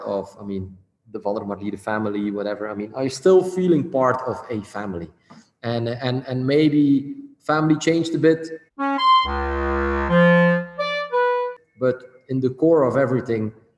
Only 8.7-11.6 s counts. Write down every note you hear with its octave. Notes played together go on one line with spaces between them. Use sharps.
C#4
C6
C#2
F3
D5
B4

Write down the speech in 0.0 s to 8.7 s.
of. I mean, the van der Marliere, the family, whatever. I mean, are still feeling part of a family, and and and maybe family changed a bit,